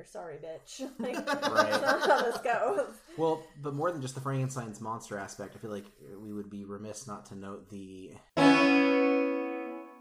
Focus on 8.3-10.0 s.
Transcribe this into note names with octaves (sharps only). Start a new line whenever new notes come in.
B3 C#4 E4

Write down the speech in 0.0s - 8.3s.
Sorry, bitch. Like, that's not how this goes. Well, but more than just the Frankenstein's monster aspect, I feel like we would be remiss not to note the